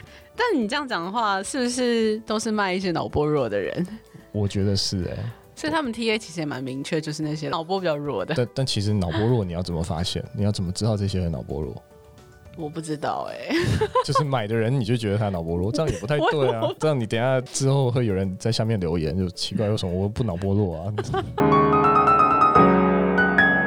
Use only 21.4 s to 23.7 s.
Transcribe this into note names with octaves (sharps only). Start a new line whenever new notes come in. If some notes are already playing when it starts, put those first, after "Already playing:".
Already playing: D#2 C#3 G#3
C#6
D#6
E6
D#6
E6
D#6
E6
D#6
C#2 C#3 F#3 D#6
F#6
G#6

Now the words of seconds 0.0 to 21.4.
但你这样讲的话，是不是都是卖一些脑波弱的人？我觉得是哎、欸，所以他们 TA 其实也蛮明确，就是那些脑波比较弱的。但但其实脑波弱，你要怎么发现？你要怎么知道这些人脑波弱？我不知道哎、欸，就是买的人你就觉得他脑波弱，这样也不太对啊。这样你等下之后会有人在下面留言，就奇怪为什么我不脑波弱啊？